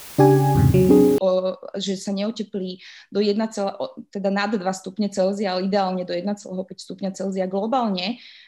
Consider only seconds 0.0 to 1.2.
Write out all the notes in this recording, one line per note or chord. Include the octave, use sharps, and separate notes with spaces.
C#3 D4 G4 G#5
E2 G#2 C3
F#3
C4 D4 G#4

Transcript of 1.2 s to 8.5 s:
o, že sa neoteplí do 1, teda teda nad 2 stupne Celzia, ale ideálne do 1,5 stupňa Celzia globálne,